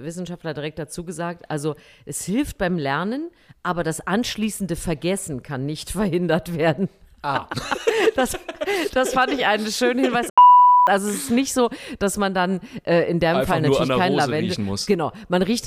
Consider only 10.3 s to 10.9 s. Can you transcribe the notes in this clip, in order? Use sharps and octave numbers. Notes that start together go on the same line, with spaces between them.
B5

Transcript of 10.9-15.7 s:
Also es ist nicht so, dass man dann äh, in dem Fall natürlich an der kein Rose Lavendel. riechen muss. Genau, man riecht